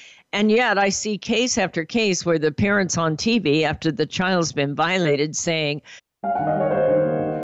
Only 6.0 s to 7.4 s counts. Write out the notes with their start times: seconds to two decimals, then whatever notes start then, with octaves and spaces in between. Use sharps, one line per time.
6.23 G3 F5
6.35 D#3 F#5
6.47 D#5
6.55 G3 C#5
6.71 G3 C5
6.88 D#3
7.03 A#3
7.19 D#3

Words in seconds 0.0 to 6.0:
And yet, I see case after case where the parents on TV, after the child's been violated, saying,